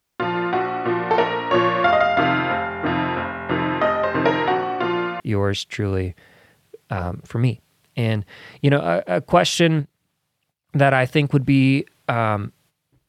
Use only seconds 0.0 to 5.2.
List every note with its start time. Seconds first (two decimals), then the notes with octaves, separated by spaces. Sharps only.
0.20 A#2 F3 F4
0.53 A#1 F#4
0.85 A#2 F3
1.11 A4
1.18 A#1 A#4
1.51 A#2 F3 C#5
1.84 F1 F5
1.93 D#5
2.00 F5
2.17 F2 C3 D#3 F5
2.50 F1
2.83 F2 C3 D#3
3.16 F1
3.49 F2 C3 D#3
3.81 F1 D#5
4.03 C5
4.14 F2 C3 D#3
4.26 A#4
4.47 A#1 F#4
4.80 A#2 F3 F4